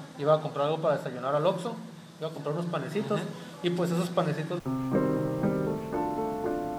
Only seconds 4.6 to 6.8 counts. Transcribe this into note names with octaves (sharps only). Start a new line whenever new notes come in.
C3
D#3 G3 C4
C3
D#3 G3 C4
A3
D4 F4 A4
A3
D4 F4 A4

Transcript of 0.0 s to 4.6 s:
iba a comprar algo para desayunar al Oxxo. Iba a comprar unos panecitos. Y pues esos panecitos